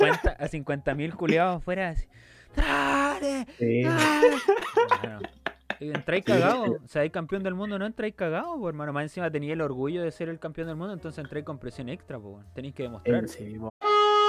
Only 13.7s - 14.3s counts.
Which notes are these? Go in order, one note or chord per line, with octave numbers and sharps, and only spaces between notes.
G#4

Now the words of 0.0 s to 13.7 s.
50 a 50 mil culiados afuera así. ¡Dale! Sí. ¡Dale! Bueno, entráis sí. O sea, hay campeón del mundo, no entráis cagados, pues, hermano. Más encima tenía el orgullo de ser el campeón del mundo, entonces entráis con presión extra, pues, tenéis que demostrar.